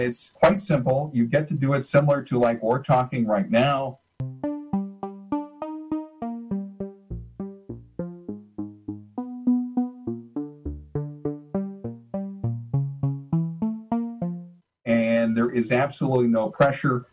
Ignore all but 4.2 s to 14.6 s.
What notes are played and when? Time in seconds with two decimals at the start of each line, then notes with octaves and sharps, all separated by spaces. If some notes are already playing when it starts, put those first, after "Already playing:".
Already playing: C3
4.43 D4
4.73 G3
5.03 G3
5.32 D4
5.62 D#4
5.92 D#4
6.22 A#3
6.51 G3
6.80 G3
7.10 A#1
7.40 G3
7.69 A#1
7.99 F3
8.29 G#2
8.58 G#2
8.88 G#2
9.18 B3
9.47 B3
9.77 B3
10.07 A#2
10.36 D3
10.65 D2
10.95 D3
11.25 D3
11.55 G3
11.84 A#2
12.14 G3
12.44 A#2
12.74 C#3
13.03 C#3
13.33 E3
13.62 A3
13.92 A#3
14.22 F3